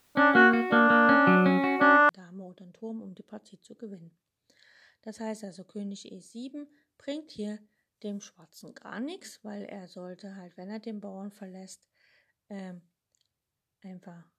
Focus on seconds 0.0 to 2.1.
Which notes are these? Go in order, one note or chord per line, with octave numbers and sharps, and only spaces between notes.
C#4 D4
A#3 F#4
F#4
A#3 D4
A#3
C#4
F#3
C#4
F#4
C#4 D4